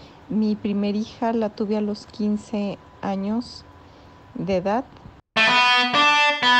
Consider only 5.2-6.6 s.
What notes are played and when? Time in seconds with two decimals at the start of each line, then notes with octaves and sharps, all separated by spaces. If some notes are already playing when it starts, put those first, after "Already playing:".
5.37 A3
5.47 B3
5.95 D4
6.43 B3